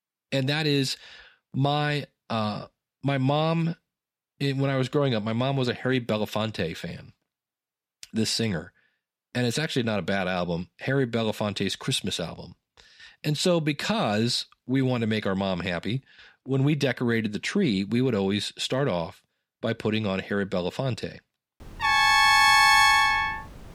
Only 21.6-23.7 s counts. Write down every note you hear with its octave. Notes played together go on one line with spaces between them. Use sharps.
G#5 A5 C#6